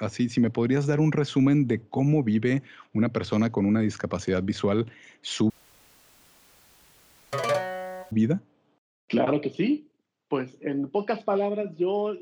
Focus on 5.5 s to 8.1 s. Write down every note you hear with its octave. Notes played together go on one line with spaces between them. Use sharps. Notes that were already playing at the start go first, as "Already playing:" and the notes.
C#3
E3
A#3
D3
F#3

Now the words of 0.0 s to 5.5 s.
así, si me podrías dar un resumen de cómo vive una persona con una discapacidad visual su